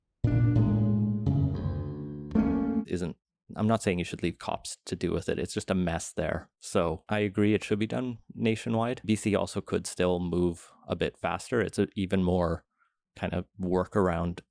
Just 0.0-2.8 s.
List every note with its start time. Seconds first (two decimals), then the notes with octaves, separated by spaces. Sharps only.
0.24 A#2 D4
0.55 A2 G#3
1.26 F#2 C#3
1.54 D2
2.35 A3 A#3 C4 C#4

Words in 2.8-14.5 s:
isn't. I'm not saying you should leave cops to deal with it. It's just a mess there. So I agree it should be done nationwide. BC also could still move a bit faster. It's an even more kind of workaround,